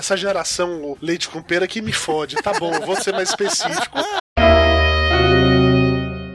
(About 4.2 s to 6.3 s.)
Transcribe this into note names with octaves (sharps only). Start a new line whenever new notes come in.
D#2 A#3 E4 D#5
C3 F#3 F4 F#4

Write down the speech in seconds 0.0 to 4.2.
Essa geração leite com pera que me fode. Tá bom, vou ser mais específico.